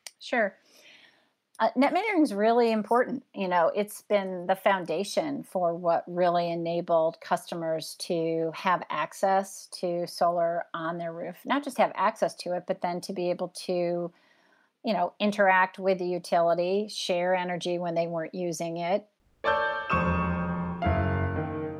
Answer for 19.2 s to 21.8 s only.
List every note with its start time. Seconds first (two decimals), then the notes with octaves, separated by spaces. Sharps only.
19.44 C#5 D5 A5 E6 G6
19.90 E1 F2 C5 C#6 D#6 E7
20.82 F#1 E4 F5
21.36 D#3